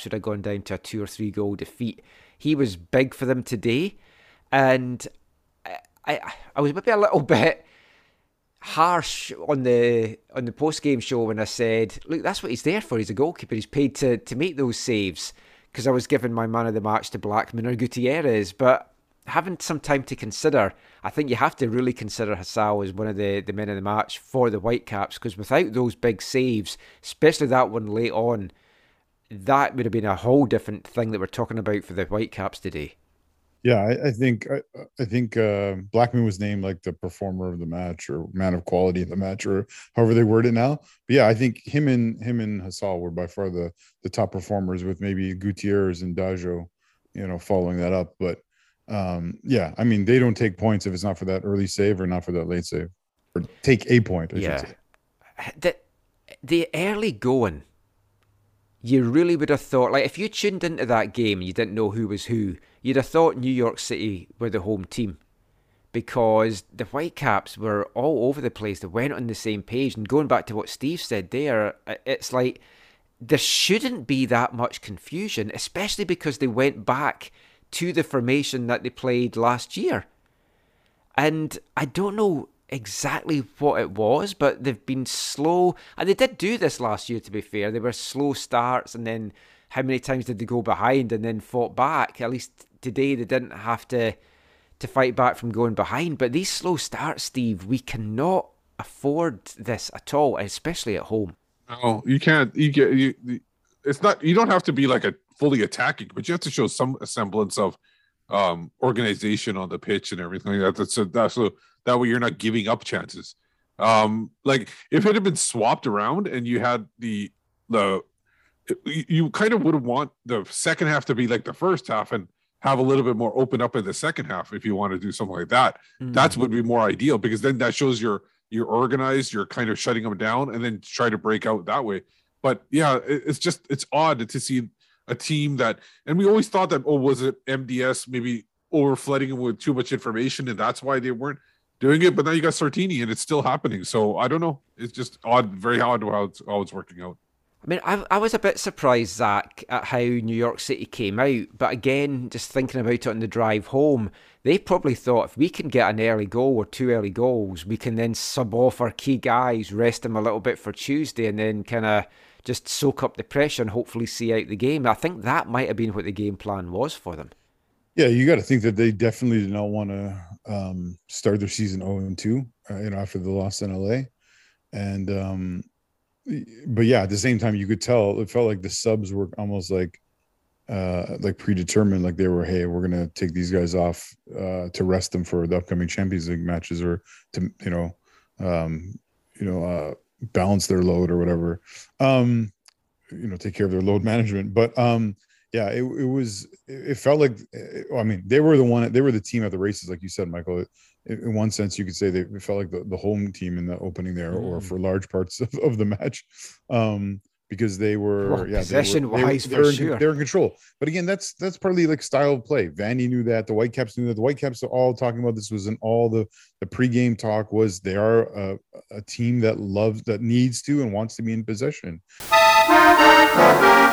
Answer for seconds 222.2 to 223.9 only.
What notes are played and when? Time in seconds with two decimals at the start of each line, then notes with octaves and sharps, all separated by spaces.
222.32 E5 A5 D#6
222.69 D#4 F4
222.98 D4 D#4 A4 A#5
223.36 D3 F3 F#3 A3 B3 C#4
223.60 A#3 C#4 G4 A#4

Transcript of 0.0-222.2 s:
would have gone down to a two or three goal defeat. He was big for them today, and I, I, was maybe a little bit harsh on the on the post game show when I said, "Look, that's what he's there for. He's a goalkeeper. He's paid to to make those saves." Because I was giving my man of the match to Blackmon or Gutierrez, but having some time to consider, I think you have to really consider Hasal as one of the, the men of the match for the Whitecaps. Because without those big saves, especially that one late on, that would have been a whole different thing that we're talking about for the Whitecaps today. Yeah, I, I think I, I think uh, Blackmon was named like the performer of the match or man of quality in the match or however they word it now. But yeah, I think him and him and Hasal were by far the the top performers with maybe Gutierrez and Dajo, you know, following that up. But um, yeah, I mean they don't take points if it's not for that early save or not for that late save, or take a point. I should Yeah. say. The, the early going you really would have thought, like, if you tuned into that game and you didn't know who was who, you'd have thought New York City were the home team because the Whitecaps were all over the place. They went on the same page. And going back to what Steve said there, uh, it's like there shouldn't be that much confusion, especially because they went back to the formation that they played last year. And I don't know exactly what it was, but they've been slow. And they did do this last year, to be fair. They were slow starts, and then how many times did they go behind and then fought back? At least today they didn't have to to fight back from going behind. But these slow starts, Steve, we cannot afford this at all, especially at home. No, you can't. You get you. It's not. You don't have to be like a fully attacking, but you have to show some semblance of um organization on the pitch and everything like that. That's so that's so that way you're not giving up chances. Um, like if it had been swapped around and you had the the you kind of would want the second half to be like the first half and have a little bit more open up in the second half if you want to do something like that. Mm-hmm. That's would be more ideal because then that shows you're you're organized, you're kind of shutting them down, and then try to break out that way. But yeah, it's just it's odd to see a team that, and we always thought that oh, was it MDS maybe over flooding with too much information, and that's why they weren't doing it. But now you got Sartini, and it's still happening. So I don't know. It's just odd, very odd how it's how it's working out. I mean, I, I was a bit surprised, Zach, at how New York City came out. But again, just thinking about it on the drive home, they probably thought if we can get an early goal or two early goals, we can then sub off our key guys, rest them a little bit for Tuesday, and then kind of just soak up the pressure and hopefully see out the game. I think that might have been what the game plan was for them. Yeah, you got to think that they definitely did not want to um, start their season 0 and 2, uh, you know, after the loss in LA. And um, but yeah, at the same time, you could tell it felt like the subs were almost like uh like predetermined, like they were, hey, we're gonna take these guys off uh to rest them for the upcoming Champions League matches or to you know um you know uh balance their load or whatever. Um you know, take care of their load management. But um yeah, it, it was it felt like I mean, they were the one they were the team at the races, like you said, Michael in one sense, you could say they felt like the, the home team in the opening there, mm. or for large parts of, of the match, um, because they were well, yeah possession they were, wise they, they, for sure. they're in control. But again, that's that's partly like style of play. Vanni knew that. The Whitecaps knew that. The Whitecaps are all talking about this was in all the the pregame talk was they are a, a team that loves that needs to and wants to be in possession.